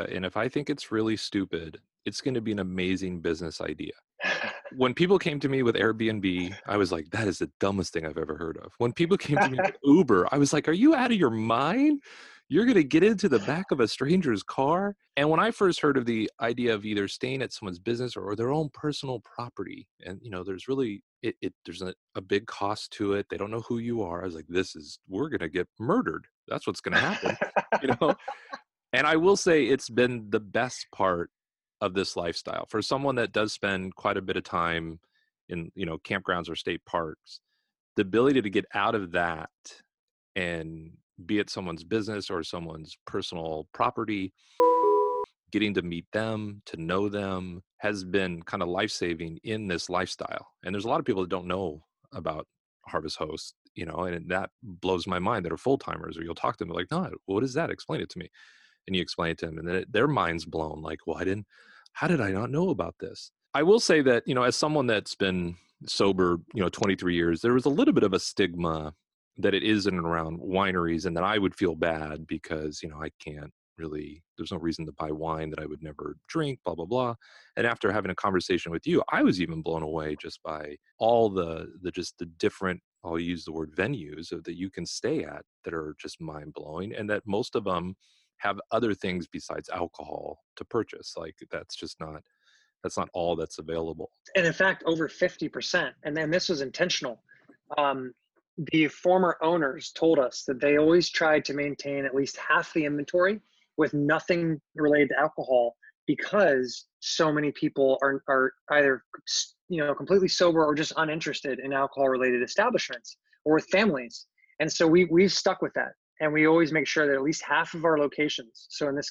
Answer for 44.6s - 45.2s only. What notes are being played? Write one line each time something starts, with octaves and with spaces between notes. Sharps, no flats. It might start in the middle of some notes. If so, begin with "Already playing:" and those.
Already playing: E4 B4 B5
G#4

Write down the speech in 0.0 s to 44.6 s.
and if I think it's really stupid, it's going to be an amazing business idea. when people came to me with Airbnb, I was like, that is the dumbest thing I've ever heard of. When people came to me with Uber, I was like, are you out of your mind? You're going to get into the back of a stranger's car. And when I first heard of the idea of either staying at someone's business or, their own personal property, and you know, there's really it, it there's a, a big cost to it. They don't know who you are. I was like, this is we're going to get murdered. That's what's going to happen, you know. And I will say it's been the best part of this lifestyle for someone that does spend quite a bit of time in you know campgrounds or state parks the ability to get out of that and be it someone's business or someone's personal property,